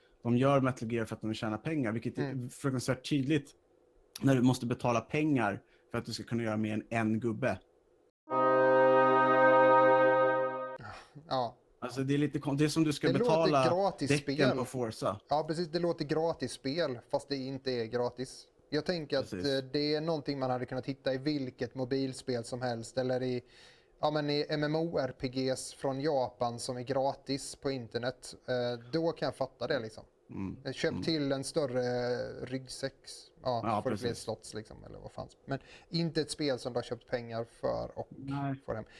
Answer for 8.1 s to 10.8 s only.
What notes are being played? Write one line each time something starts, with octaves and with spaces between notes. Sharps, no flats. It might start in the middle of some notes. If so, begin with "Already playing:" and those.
C3 D#4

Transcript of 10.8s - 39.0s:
ja, Alltså det är lite det är som du ska Det betala gratis däcken spel. på Forza. Ja, precis. Det låter gratis spel, fast det inte är gratis. Jag tänker att Precis. eh, det är någonting man hade kunnat hitta i vilket mobilspel som helst eller i, ja, men i MMORPGs från Japan som är gratis på internet. Eh, Då kan jag fatta det liksom. Mm. Köp till en större ryggsäck. Ja, Ja, får det fler precis. slots liksom, eller vad fanns. Men inte ett spel som du har köpt pengar för och Nej. får hem.